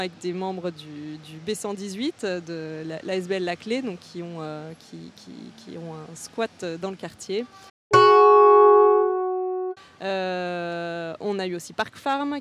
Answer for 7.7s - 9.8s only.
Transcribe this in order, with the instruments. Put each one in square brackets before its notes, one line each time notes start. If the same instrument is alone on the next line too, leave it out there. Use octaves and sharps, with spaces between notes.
[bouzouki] F#4 [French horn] G#4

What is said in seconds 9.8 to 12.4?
Euh, on a eu aussi Park Farm